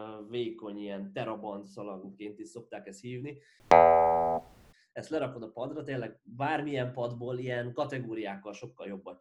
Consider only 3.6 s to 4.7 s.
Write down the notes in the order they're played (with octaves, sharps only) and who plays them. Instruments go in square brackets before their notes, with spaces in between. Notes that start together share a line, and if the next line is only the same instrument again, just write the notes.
[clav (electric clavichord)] E2